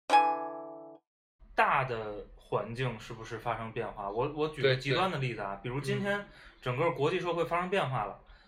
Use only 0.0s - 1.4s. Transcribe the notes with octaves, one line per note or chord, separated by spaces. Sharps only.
D3 E3 E5 G#5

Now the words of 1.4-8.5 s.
大的环境是不是发生变化。我我举个极端的例子啊，比如今天整个国际社会发生变化了，